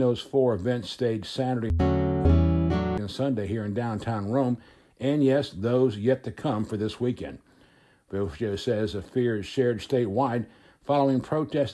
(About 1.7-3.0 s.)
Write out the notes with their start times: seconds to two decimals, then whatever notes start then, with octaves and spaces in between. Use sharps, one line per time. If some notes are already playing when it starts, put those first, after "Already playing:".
Already playing: E2
1.79 D3 F#3 A3 C#4 F#4
2.25 E2 E3 G3 C#4
2.70 A2 F#3 A3 D4 F#4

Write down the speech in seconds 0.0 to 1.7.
those four events staged Saturday